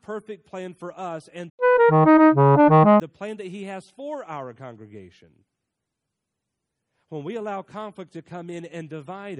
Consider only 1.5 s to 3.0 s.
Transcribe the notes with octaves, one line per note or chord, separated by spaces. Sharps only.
B4
A#4
D#3
D#4
D#4
C#3
D4
D#3
G#3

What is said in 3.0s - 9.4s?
the plan that He has for our congregation when we allow conflict to come in and divide